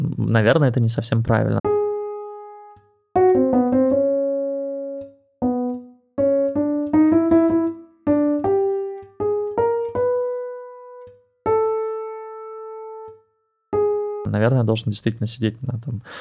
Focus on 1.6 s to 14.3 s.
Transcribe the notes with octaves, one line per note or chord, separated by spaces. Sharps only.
G#4
F#4
C4
B3
C4
C#4
B3
C#4
D4
D#4
E4
E4
E4
D4
G4
G#4
A#4
B4
A4
G#4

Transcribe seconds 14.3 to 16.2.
Наверное, я должен действительно сидеть на там,